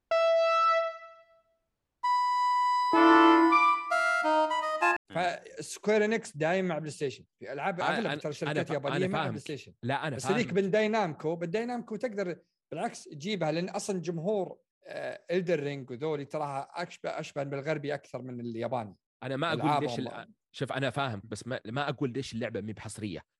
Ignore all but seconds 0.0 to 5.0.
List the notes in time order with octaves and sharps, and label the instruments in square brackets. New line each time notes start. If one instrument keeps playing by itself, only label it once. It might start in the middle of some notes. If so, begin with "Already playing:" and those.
[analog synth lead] E5
[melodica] B5
[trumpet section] D4 F4 A4 [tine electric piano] E4
[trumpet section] D6
[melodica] E5 F5
D#4
B5
D#5
F4 G#5 A5